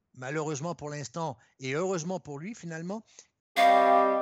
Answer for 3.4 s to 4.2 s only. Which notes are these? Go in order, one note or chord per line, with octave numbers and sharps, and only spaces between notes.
G3 C4 G4 D#5 F5 C#6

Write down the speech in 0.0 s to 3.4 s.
malheureusement pour l'instant, et heureusement pour lui, finalement,